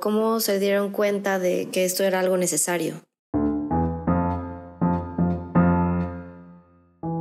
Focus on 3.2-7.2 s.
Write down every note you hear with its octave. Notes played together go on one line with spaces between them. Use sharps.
D2 D3
E2 E3
F2 F3
F2 F3
F2 F3
F2 F3
E3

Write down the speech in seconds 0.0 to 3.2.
¿Cómo se dieron cuenta de que esto era algo necesario?